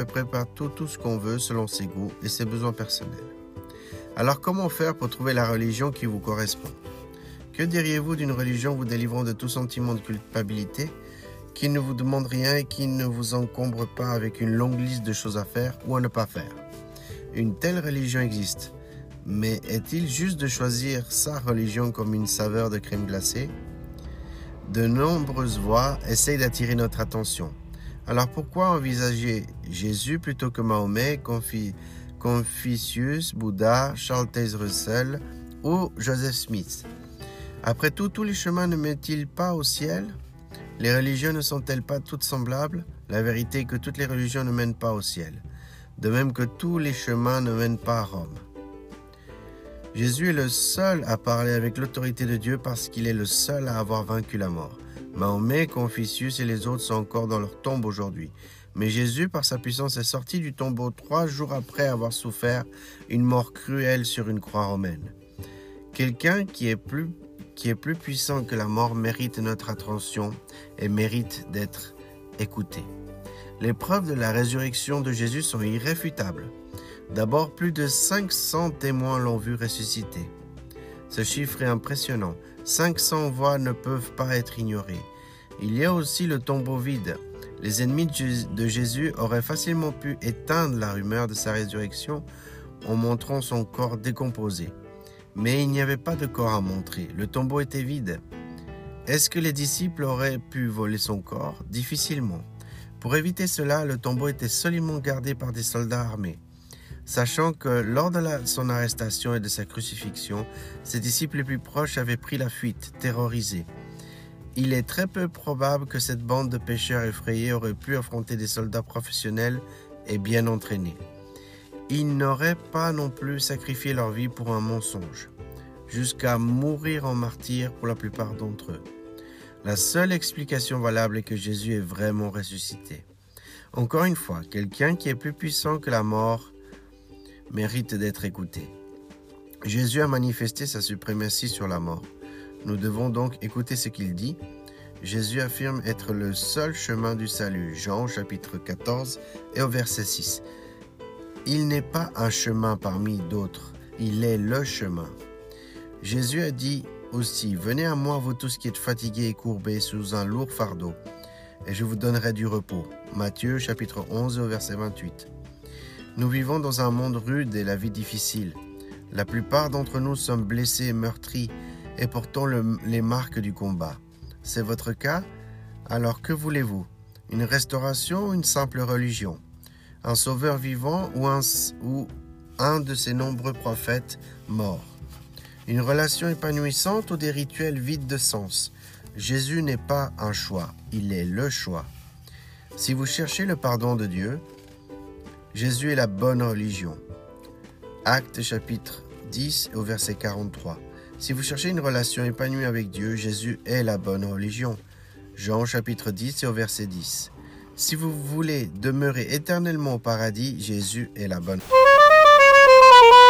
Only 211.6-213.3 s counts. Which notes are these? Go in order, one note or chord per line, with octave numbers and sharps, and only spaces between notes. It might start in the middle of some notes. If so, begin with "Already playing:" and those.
C5
C#5
D5
D#5
D5
C#5
C#5
C5
C5
B4
A#4
B4